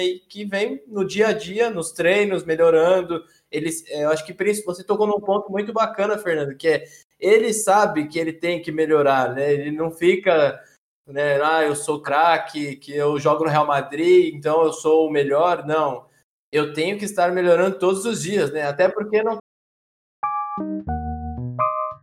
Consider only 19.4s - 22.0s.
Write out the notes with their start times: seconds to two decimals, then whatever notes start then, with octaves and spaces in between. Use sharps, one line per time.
20.23 G#5 D6
20.58 G3 D#4
20.87 D#2 A#3 F#5
21.38 B2
21.59 D#5 C6 D6 D#6